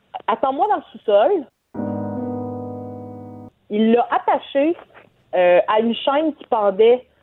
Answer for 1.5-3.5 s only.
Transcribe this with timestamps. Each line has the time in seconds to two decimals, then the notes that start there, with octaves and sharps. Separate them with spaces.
1.74 G#2 D#3 B3 D4
2.15 G#2 D#3 B3 D4